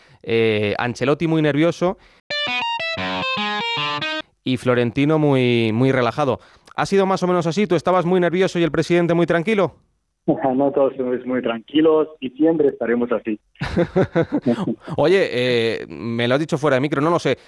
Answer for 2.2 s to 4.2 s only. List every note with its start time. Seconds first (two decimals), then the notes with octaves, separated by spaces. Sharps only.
2.31 D5
2.48 B3
2.62 A#5
2.80 E5
2.98 F#2
3.22 C5
3.37 G#3
3.61 A#4
3.77 D3
4.02 D#4